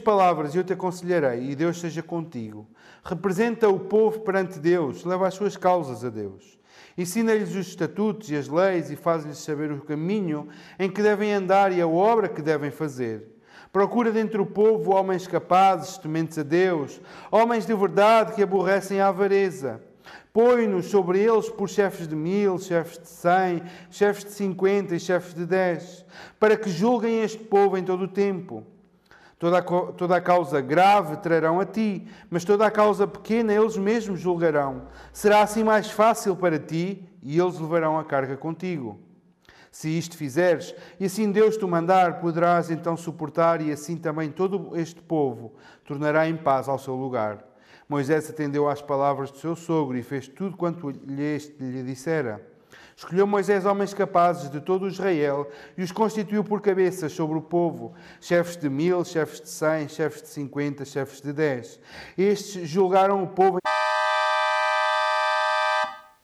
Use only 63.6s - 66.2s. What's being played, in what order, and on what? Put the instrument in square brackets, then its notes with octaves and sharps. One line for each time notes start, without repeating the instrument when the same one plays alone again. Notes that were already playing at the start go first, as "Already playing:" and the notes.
[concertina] D#5 G5 A5 B5 D6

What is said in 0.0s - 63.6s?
palavras e eu te aconselharei, e Deus seja contigo. Representa o povo perante Deus, leva as suas causas a Deus. Ensina-lhes os estatutos e as leis e faz-lhes saber o caminho em que devem andar e a obra que devem fazer. Procura dentre o povo homens capazes, tementes a Deus, homens de verdade que aborrecem a avareza. Põe-nos sobre eles por chefes de mil, chefes de cem, chefes de cinquenta e chefes de dez, para que julguem este povo em todo o tempo. Toda a, toda a causa grave trarão a ti, mas toda a causa pequena eles mesmos julgarão. Será assim mais fácil para ti e eles levarão a carga contigo. Se isto fizeres, e assim Deus te mandar, poderás então suportar, e assim também todo este povo tornará em paz ao seu lugar. Moisés atendeu às palavras do seu sogro e fez tudo quanto lhe, lhe dissera. Escolheu Moisés homens capazes de todo Israel e os constituiu por cabeças sobre o povo, chefes de mil, chefes de cem, chefes de cinquenta, chefes de dez. Estes julgaram o povo